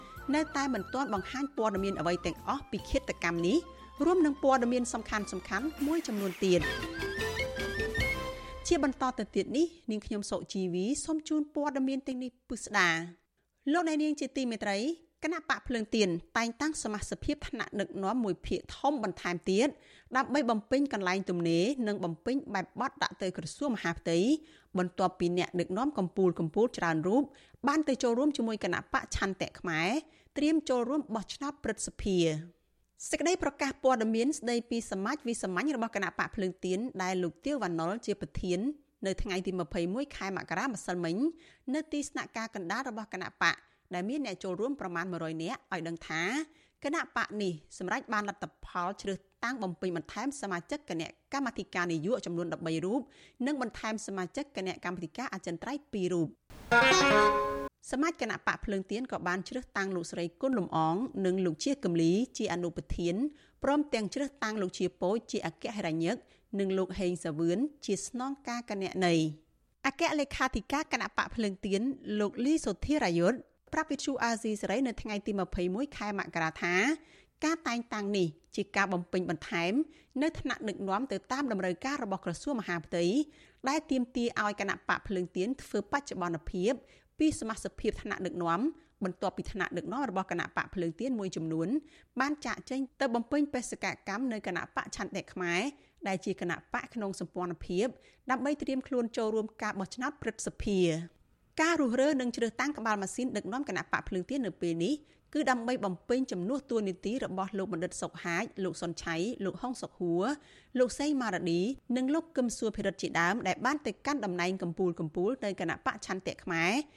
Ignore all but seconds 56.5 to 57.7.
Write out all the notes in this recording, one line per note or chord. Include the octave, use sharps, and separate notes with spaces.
A#3
C4
F#4
C#4
G#3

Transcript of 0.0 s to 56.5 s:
នៅតែមិនទាន់បង្ហាញព័ត៌មានអ្វីទាំងអស់ពីឃាតកម្មនេះរួមនឹងព័ត៌មានសំខាន់សំខាន់មួយចំនួនទៀតជាបន្តទៅទៀតនេះនាងខ្ញុំសុជីវីសូមជូនព័ត៌មានទាំងនេះពិស្ដាលោកអ្នកនាងជាទីមេត្រីគណៈបកភ្លើងទៀនតែងតាំងសមាជិកថ្នាក់ដឹកនាំមួយភាគធំបន្ថែមទៀតដើម្បីបំពេញកន្លែងទំនេរនិងបំពេញបែបបត់ដាក់ទៅក្រសួងមហាផ្ទៃបន្ទាប់ពីអ្នកដឹកនាំកម្ពុជាកម្ពុជាច្រើនរូបបានទៅចូលរួមជាមួយគណៈបកឆន្ទៈខ្មែរត្រៀមចូលរួមបោះឆ្នោតព្រឹទ្ធសភាសេចក្តីប្រកាសព័ត៌មានស្តីពីសមាជវិសាមញ្ញរបស់គណៈបកភ្លើងទៀនដែលលោកទៀវវណ្ណុលជាប្រធាននៅថ្ងៃទី 21ខែមករាម្សិលមិញ នៅទីស្នាក់ការកណ្ដាលរបស់គណៈបក ដែលមានអ្នកចូលរួមប្រមាណ100នាក់ឲ្យដឹងថា គណៈបកនេះសម្រាប់បានលទ្ធផលជ្រើសតាំងបំពេញបន្ថែមសមាជិកគណៈកម្មាធិការនយោបាយចំនួន13រូប និងបន្ថែមសមាជិកគណៈកម្មាធិការអចិន្ត្រៃយ៍2រូប